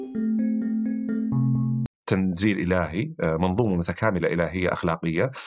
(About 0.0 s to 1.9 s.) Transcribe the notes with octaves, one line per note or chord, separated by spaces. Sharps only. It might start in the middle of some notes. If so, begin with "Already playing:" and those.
Already playing: C4 G4
A3
C4
A3
C4
A3
C3
C3